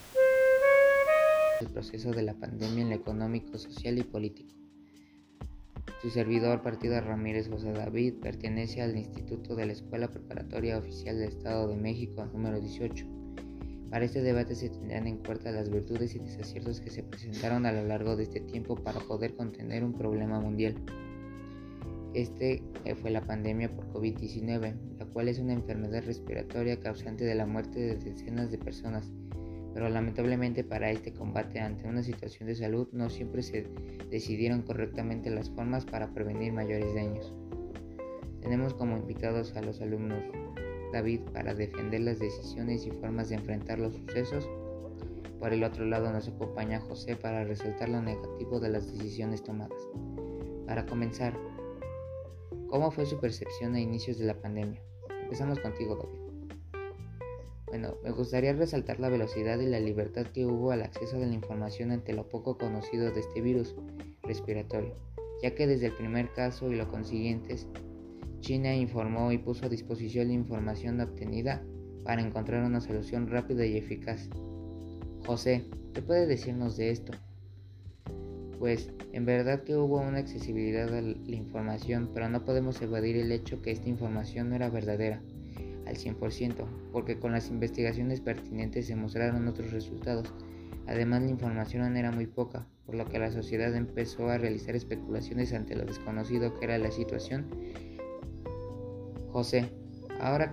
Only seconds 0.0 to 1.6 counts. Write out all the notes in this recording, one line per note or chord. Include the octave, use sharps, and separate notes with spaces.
C5
C#5
D#5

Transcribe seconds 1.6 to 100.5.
el proceso de la pandemia en lo económico, social y político. Su servidor, Partido Ramírez José David, pertenece al Instituto de la Escuela Preparatoria Oficial del Estado de México, número 18. Para este debate se tendrán en cuenta las virtudes y desaciertos que se presentaron a lo largo de este tiempo para poder contener un problema mundial. Este eh, fue la pandemia por COVID-19, la cual es una enfermedad respiratoria causante de la muerte de decenas de personas, pero lamentablemente para este combate ante una situación de salud no siempre se decidieron correctamente las formas para prevenir mayores daños. Tenemos como invitados a los alumnos David para defender las decisiones y formas de enfrentar los sucesos. Por el otro lado nos acompaña José para resaltar lo negativo de las decisiones tomadas. Para comenzar, ¿Cómo fue su percepción a inicios de la pandemia? Empezamos contigo, David. Bueno, me gustaría resaltar la velocidad y la libertad que hubo al acceso de la información ante lo poco conocido de este virus respiratorio, ya que desde el primer caso y lo consiguientes, China informó y puso a disposición la información obtenida para encontrar una solución rápida y eficaz. José, ¿qué puede decirnos de esto? Pues en verdad que hubo una accesibilidad a la información, pero no podemos evadir el hecho que esta información no era verdadera al 100%, porque con las investigaciones pertinentes se mostraron otros resultados. Además la información era muy poca, por lo que la sociedad empezó a realizar especulaciones ante lo desconocido que era la situación. José, ahora